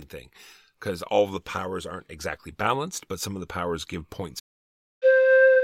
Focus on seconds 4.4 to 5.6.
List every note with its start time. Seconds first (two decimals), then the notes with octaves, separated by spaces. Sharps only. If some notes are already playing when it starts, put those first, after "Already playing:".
5.03 C5